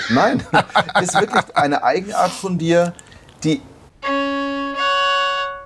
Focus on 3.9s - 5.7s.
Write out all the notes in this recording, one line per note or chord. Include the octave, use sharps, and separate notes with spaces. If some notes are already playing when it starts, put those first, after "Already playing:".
C#4 C#5
C#5 F#5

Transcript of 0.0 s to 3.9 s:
Nein, ist wirklich eine Eigenart von dir, die